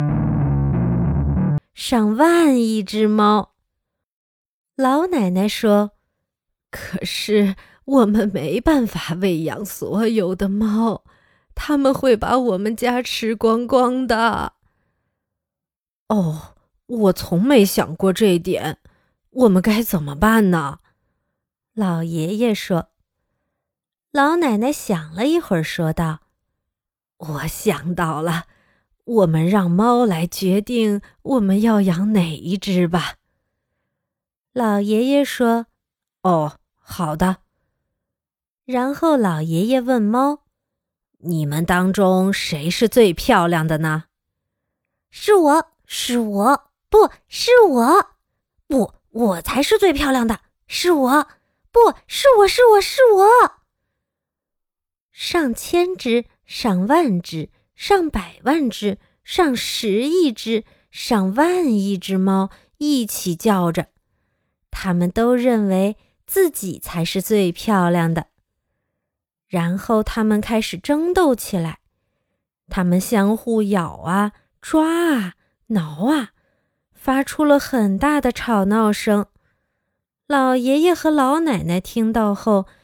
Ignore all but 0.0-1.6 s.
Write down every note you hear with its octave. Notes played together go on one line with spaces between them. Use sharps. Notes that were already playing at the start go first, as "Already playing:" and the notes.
Already playing: D3
A1 A2
C#2 C#3
B1 B2 F3
D2 C#3
D3 F#3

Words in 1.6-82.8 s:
上万亿只猫。”老奶奶说：“可是我们没办法喂养所有的猫，他们会把我们家吃光光的。”哦，我从没想过这点。我们该怎么办呢？老爷爷说。老奶奶想了一会儿，说道：“我想到了，我们让猫来决定我们要养哪一只吧。”老爷爷说：“哦，好的。”然后老爷爷问猫：“你们当中谁是最漂亮的呢？”“是我，是我，不是我，不，我才是最漂亮的，是我，不是我，是我是我。”上千只，上万只，上百万只，上十亿只，上万亿只猫一起叫着。他们都认为自己才是最漂亮的，然后他们开始争斗起来。他们相互咬啊、抓啊、挠啊，发出了很大的吵闹声。老爷爷和老奶奶听到后，